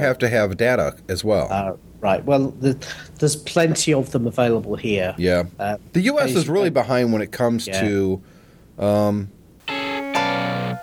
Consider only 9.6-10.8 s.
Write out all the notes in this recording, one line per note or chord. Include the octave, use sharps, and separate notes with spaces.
C#4 G#4 A4
B1 B4 D5 F5 A5